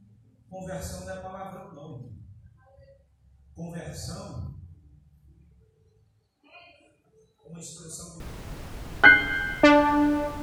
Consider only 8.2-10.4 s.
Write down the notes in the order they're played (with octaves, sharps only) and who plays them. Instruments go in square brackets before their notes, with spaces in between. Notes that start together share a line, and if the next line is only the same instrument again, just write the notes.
[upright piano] F#6 G6 C7
[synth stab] D4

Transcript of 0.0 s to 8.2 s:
Conversão não é palavrão, não. Conversão é uma expressão